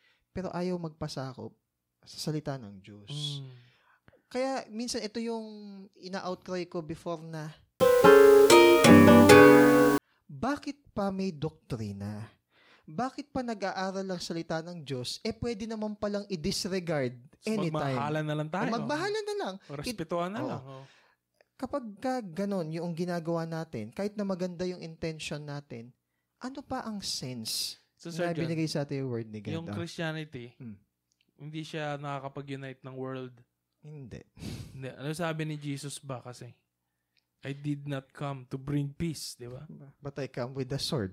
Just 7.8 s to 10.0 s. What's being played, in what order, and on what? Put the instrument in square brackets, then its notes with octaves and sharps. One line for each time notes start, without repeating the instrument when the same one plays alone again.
[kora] C4 [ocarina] B4
[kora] C#4 A4 C5 [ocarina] G#4
[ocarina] F4 [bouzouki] A#4 D#5
[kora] G2 C#5 [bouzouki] E3 [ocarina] A#3
[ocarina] A#3 [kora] D4
[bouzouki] C#3 B3 [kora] G#4 [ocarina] B4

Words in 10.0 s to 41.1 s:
bakit pa may doktrina? Bakit pa nag-aaral ang salita ng Diyos? Eh pwede naman palang i-disregard anytime. Magmahalan na lang tayo. O magbahala na lang. O respetuhan na Oo. lang. oh. Kapag ka ganon yung ginagawa natin, kahit na maganda yung intention natin, ano pa ang sense So, na Sir John, binigay sa atin yung word ni God? yung Christianity, Hmm. hindi siya nakakapag-unite ng world. Hindi. Hindi. Ano sabi ni Jesus ba kasi? I did not come to bring peace, di ba? But I come with the sword.